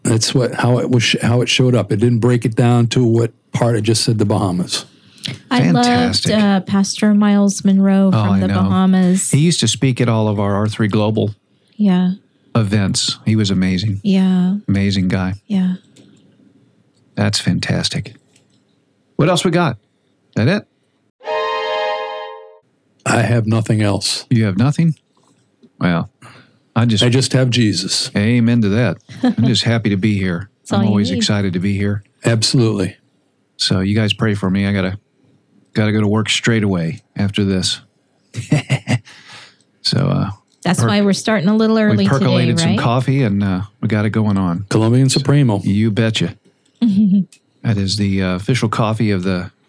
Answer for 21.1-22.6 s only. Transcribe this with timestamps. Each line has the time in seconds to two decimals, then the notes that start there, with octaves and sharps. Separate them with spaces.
21.24 A4 C5 D#5 G#5 A#5 C6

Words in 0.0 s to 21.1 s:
That's what how it was how it showed up. It didn't break it down to what part. It just said the Bahamas. I loved uh, Pastor Myles Munroe Oh, from the know. Bahamas. He used to speak at all of our R3 Global yeah. events. He was amazing, Yeah. amazing guy. Yeah. That's fantastic. What else we got? That it?